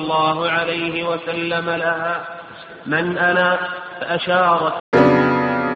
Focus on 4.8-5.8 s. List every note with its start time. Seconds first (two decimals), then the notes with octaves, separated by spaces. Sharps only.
4.93 F2 C#3 F#3 B3 D4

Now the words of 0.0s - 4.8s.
الله عليه وسلم لها من أنا؟ فأشارت